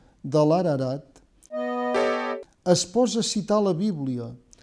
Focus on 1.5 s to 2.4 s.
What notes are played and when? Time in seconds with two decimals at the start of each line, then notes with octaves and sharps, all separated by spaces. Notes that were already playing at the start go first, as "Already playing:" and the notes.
1.53 B3 D#5
1.94 G4 A4 C#5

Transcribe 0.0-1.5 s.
de l'Ararat